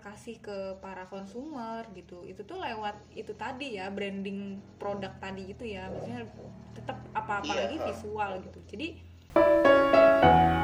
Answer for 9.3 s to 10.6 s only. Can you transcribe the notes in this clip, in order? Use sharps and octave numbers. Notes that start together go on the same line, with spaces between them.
E4 D5
C#4 C#5
C#4 E5
E2 F#5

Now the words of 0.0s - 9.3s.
kasih ke para konsumer gitu. Itu tuh lewat itu tadi ya branding produk tadi gitu ya. Maksudnya tetap apa-apa Iya, lagi ha. visual gitu. Jadi